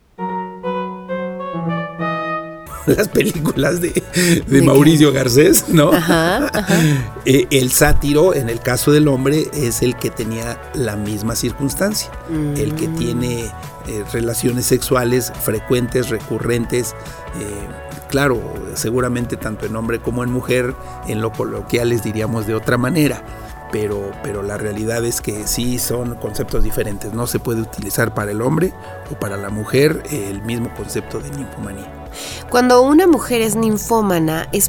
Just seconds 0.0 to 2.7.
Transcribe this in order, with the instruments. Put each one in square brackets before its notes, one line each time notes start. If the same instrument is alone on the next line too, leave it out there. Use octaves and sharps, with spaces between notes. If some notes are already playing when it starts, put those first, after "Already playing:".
[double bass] F#3 [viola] A#4
[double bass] F#3 [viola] B4
[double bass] F#3 [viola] C5
[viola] C#5
[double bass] E3
[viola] D5
[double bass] E3 [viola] D#5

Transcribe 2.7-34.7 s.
las películas de, Mauricio Garcés, ¿no? Eh, el sátiro, en el caso del hombre, es el que tenía la misma circunstancia, el que mm. tiene eh, relaciones sexuales frecuentes, recurrentes. Eh, claro, seguramente tanto en hombre como en mujer, en lo coloquial les diríamos de otra manera pero, pero la realidad es que sí son conceptos diferentes. No se puede utilizar para el hombre o para la mujer el mismo concepto de ninfomanía. Cuando una mujer es ninfómana, ¿es